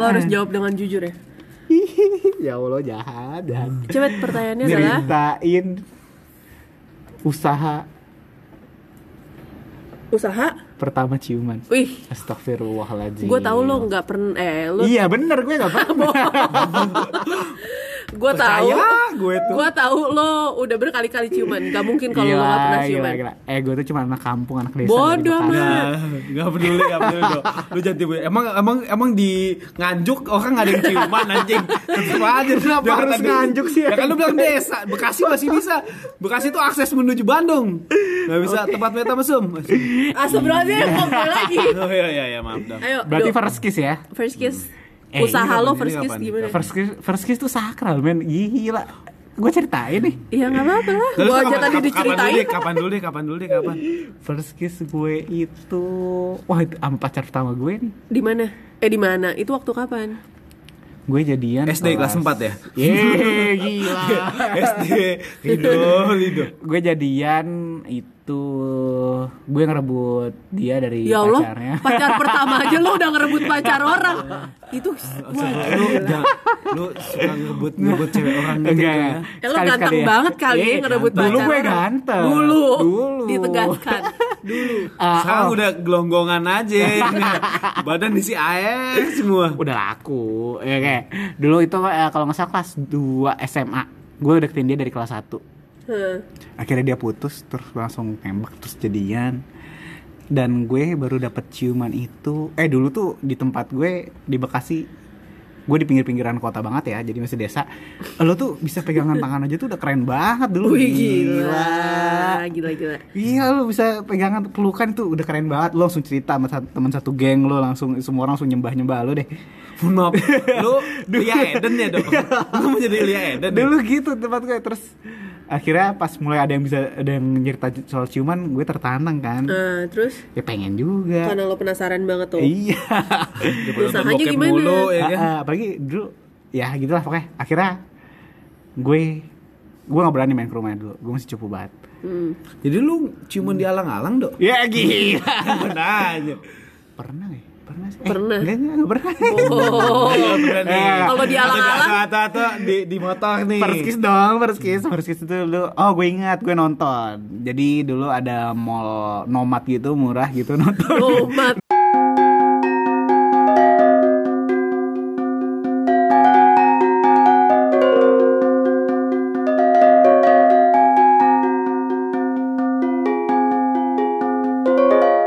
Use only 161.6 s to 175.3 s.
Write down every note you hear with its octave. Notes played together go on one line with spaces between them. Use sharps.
F#4 G#5
C4
F#4 G#5
C4
F#4 A#5
C4
F#4 G#5
C4 G#5
D#5
F#4 F5
C4 D#5
F#4
C4
F#4
C4
F#4
C4
F#4
C4
F#4 F5
C4 G#5
F#5
F#4 G#5
C4 A#5
F#4 A#5
C4 G#5
G#5
F#4 F#5
C4 D#5
F#4 C#5
C5
C4 A#4
C5
F#4
C4
F#4
C4
F#4
C4
D#5
F#4 F5
F5
C4 D#5
F#4 C#5
F5
C4 D#5
F#4 F5
C4 G#5
F#4 G#5
C4 A#5
F#4
C4
F#4
C4
C4
C4
F4
G#4
C4 G#5
C4
F4
G#4
C4
C4
F4 C5
C#5
G#4 D#5
F5